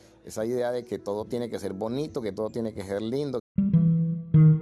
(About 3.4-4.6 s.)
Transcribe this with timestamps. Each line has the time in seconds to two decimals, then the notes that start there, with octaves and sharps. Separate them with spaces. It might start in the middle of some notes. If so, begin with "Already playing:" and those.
3.58 G3
3.73 E3
4.34 D#3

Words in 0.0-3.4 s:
Esa idea de que todo tiene que ser bonito, que todo tiene que ser lindo,